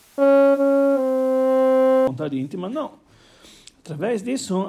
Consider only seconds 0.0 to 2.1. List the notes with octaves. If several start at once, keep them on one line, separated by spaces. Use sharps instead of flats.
C#4
C#4
C4